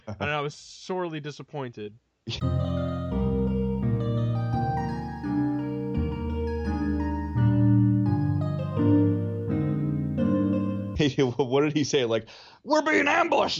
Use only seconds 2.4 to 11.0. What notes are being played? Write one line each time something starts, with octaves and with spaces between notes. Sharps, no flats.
F2 C3 F3 C4 D#5
D5
D#5
F5
D#5
C2 C3 G3 A#4
A#4
A#2 F3 A#3 D#4
D5
D#5
G5
D2 C3 F3 A#3 G5
A#5
G#5
C3 G3 D4 G#5
A#4
D#2 D#3 A#3 A#4
A#4
A#4
G#5
D#2 D#3 G#3 D4 G#5
A#5
A#2 G3 D4
G2 D3 F3 G#5
D#5
C5
G#2 F3 A#3 D4 A#4
F2 D3 G#3 C4 D#4
G#2 G3 A#3 D4 C5
C5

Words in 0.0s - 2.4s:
and I was sorely disappointed.